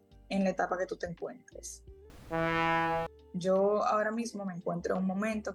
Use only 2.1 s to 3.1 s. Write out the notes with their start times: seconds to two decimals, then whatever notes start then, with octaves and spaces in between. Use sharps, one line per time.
2.32 E3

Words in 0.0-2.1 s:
en la etapa que tú te encuentres.